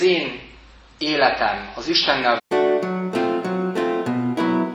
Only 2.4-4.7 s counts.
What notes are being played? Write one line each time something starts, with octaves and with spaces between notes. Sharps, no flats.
A3 D4 F#4
F#3
A3 C4 F4
F#3
A3 C4 F4
B2
F#3 B3 E4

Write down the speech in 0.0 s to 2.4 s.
én életem az Istennel